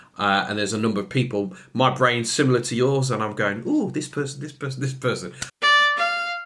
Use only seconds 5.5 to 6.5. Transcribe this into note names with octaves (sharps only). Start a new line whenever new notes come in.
D5
F5